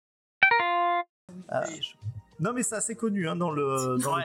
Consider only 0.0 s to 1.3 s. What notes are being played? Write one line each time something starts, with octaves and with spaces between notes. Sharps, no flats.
G5
A#4
F4